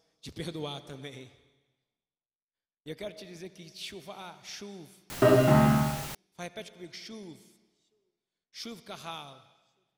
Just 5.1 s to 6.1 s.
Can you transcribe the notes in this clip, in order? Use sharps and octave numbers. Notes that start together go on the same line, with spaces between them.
C3 D#5
D2